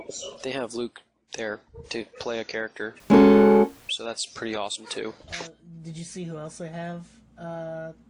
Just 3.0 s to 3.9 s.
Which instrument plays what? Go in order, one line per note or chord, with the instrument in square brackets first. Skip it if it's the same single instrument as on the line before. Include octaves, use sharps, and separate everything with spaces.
[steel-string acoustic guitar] G#3 C#4 F#4 A4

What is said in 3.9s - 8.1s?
so that's pretty awesome too. Uh, did you see who else they have uh,